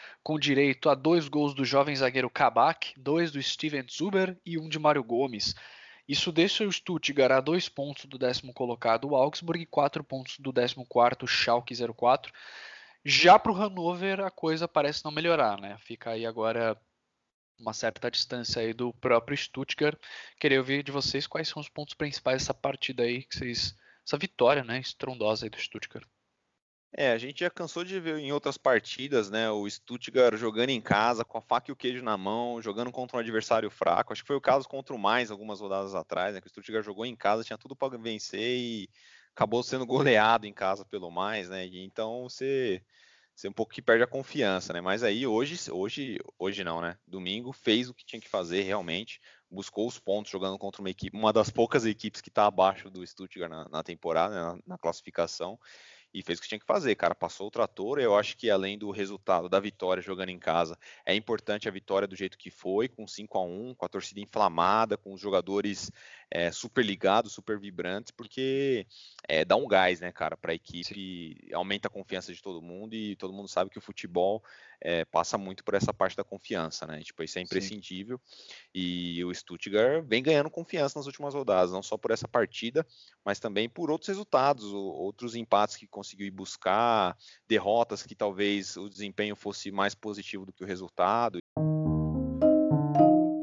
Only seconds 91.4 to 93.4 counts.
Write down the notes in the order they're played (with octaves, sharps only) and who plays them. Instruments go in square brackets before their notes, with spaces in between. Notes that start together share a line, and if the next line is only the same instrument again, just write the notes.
[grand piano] D#3
D#2
C4
[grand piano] C4 [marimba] D#4 D#5
[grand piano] D3
[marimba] F5
[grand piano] F3 [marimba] D#4 D#5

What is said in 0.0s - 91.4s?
com direito a dois gols do jovem zagueiro Kabak, dois do Steven Zuber e um de Mário Gomes. Isso deixa o Stuttgart a dois pontos do décimo colocado o Augsburg e quatro pontos do décimo quarto Schalke 04. Já para o Hannover a coisa parece não melhorar, né? Fica aí agora uma certa distância aí do próprio Stuttgart. Queria ouvir de vocês quais são os pontos principais dessa partida aí, que vocês, essa vitória, né, estrondosa aí do Stuttgart. É, a gente já cansou de ver em outras partidas, né, o Stuttgart jogando em casa, com a faca e o queijo na mão, jogando contra um adversário fraco. Acho que foi o caso contra o Mais algumas rodadas atrás, né, que o Stuttgart jogou em casa, tinha tudo para vencer e acabou sendo goleado em casa pelo mais, né? Então você, você um pouco que perde a confiança, né? Mas aí hoje, hoje, hoje não, né? Domingo fez o que tinha que fazer realmente, buscou os pontos jogando contra uma equipe, uma das poucas equipes que está abaixo do Stuttgart na, na temporada, né? na, na classificação e fez o que tinha que fazer, cara. Passou o trator. Eu acho que além do resultado da vitória jogando em casa, é importante a vitória do jeito que foi, com 5 a 1 com a torcida inflamada, com os jogadores é, super ligados, super vibrantes, porque é, dá um gás, né, cara, para a equipe, Sim. aumenta a confiança de todo mundo e todo mundo sabe que o futebol é, passa muito por essa parte da confiança, né? Tipo, isso é imprescindível. Sim. E o Stuttgart vem ganhando confiança nas últimas rodadas, não só por essa partida, mas também por outros resultados, outros empates que conseguiu ir buscar, derrotas que talvez o desempenho fosse mais positivo do que o resultado.